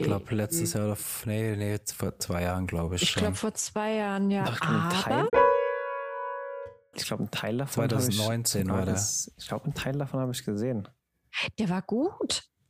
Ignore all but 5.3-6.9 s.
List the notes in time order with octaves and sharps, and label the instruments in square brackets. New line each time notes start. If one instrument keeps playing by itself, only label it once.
[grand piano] A#4 B4 C#5 B5